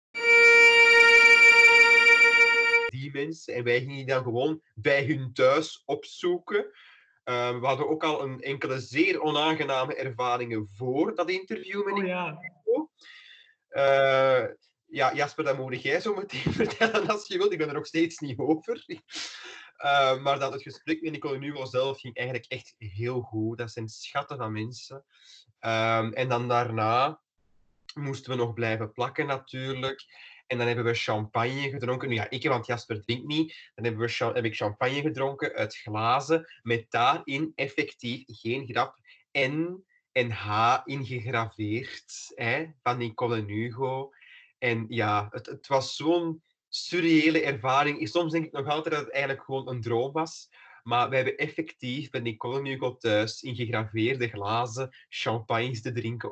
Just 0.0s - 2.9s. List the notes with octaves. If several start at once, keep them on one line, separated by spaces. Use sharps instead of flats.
A#4 D7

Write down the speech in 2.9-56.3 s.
die mensen. En wij gingen die dan gewoon bij hun thuis opzoeken. Uh, we hadden ook al een enkele zeer onaangename ervaringen voor dat interview met oh, ja. Uh, ja, Jasper, dat moet jij zo meteen vertellen als je wilt. Ik ben er nog steeds niet over. Uh, maar dat het gesprek met Nicole Nuvo zelf ging eigenlijk echt heel goed. Dat zijn schatten van mensen. Ehm, en dan daarna moesten we nog blijven plakken natuurlijk. En dan hebben we champagne gedronken. Nu ja, ik, want Jasper drinkt niet. Dan hebben we, heb ik champagne gedronken uit glazen. Met daarin effectief, geen grap, N en H ingegraveerd. Hè, van Nicole en Hugo. En ja, het, het was zo'n surreële ervaring. Soms denk ik nog altijd dat het eigenlijk gewoon een droom was. Maar we hebben effectief bij Nicole en Hugo thuis in gegraveerde glazen champagnes te drinken